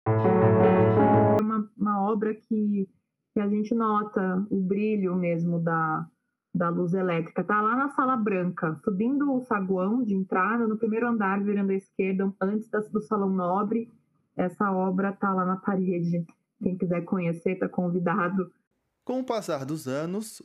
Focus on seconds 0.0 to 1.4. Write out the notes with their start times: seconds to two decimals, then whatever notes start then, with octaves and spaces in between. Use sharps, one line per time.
0.06 A2
0.24 F#3 A3
0.42 A2
0.60 F#3 A3
0.78 A2
0.97 G#3 C#4
1.13 A2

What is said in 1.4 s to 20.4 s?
uma, uma obra que que a gente nota o brilho mesmo da, da luz elétrica. Tá lá na sala branca, subindo o saguão de entrada, no primeiro andar, virando à esquerda, antes do salão nobre. Essa obra tá lá na parede. Quem quiser conhecer, tá convidado. Com o passar dos anos,